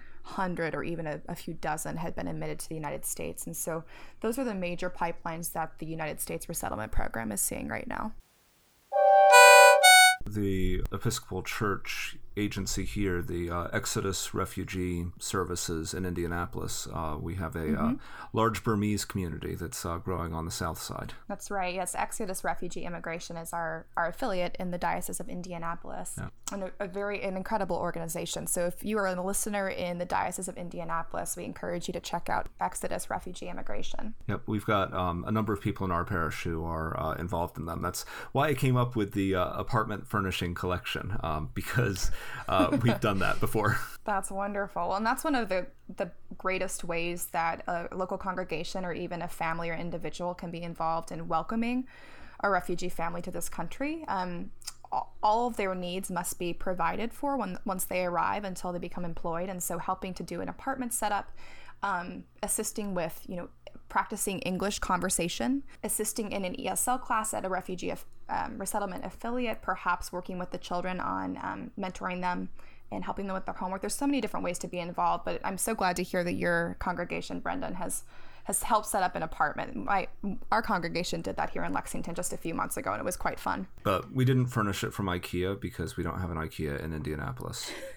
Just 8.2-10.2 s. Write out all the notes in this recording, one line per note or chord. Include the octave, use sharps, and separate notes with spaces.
C#5 D5 G5
B4
F#5